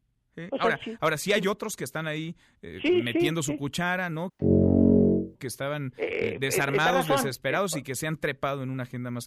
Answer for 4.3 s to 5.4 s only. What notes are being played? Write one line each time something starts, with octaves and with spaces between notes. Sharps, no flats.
F#1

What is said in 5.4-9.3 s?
Que estaban Eh, eh, desarmados, desesperados y que se han trepado en una agenda más